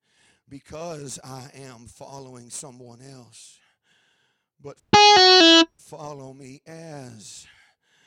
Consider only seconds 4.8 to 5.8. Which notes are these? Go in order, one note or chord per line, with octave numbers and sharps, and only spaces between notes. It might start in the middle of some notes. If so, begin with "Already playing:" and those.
G#4
F#4
E4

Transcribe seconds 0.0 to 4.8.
because I am following someone else, but